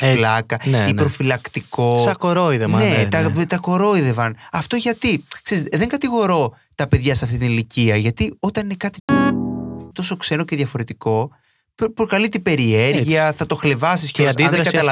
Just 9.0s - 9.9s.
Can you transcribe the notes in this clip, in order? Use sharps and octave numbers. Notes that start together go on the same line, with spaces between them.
E2 B2 G3 B3 C#4 D4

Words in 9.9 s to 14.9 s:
τόσο ξένο και διαφορετικό, προ- προκαλεί την περιέργεια, θα το χλεβάσεις Και η αν δεν αντίδραση αυτό είναι να